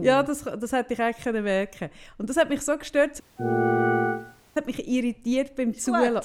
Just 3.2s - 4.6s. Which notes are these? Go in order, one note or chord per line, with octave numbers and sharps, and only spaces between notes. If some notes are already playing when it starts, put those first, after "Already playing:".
A#2 A3 G4 F#5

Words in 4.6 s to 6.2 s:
hat mich irritiert beim gut. Zuhören.